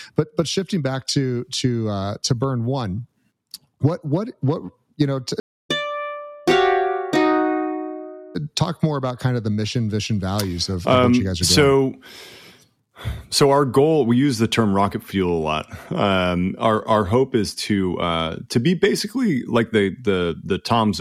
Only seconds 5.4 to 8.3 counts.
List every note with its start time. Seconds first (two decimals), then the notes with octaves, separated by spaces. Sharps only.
5.70 D5
6.47 F#4 G4 C#5 F5
7.13 D#4 F#4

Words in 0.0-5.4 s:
But, but shifting back to, to, uh, to burn one, what, what, what, you know,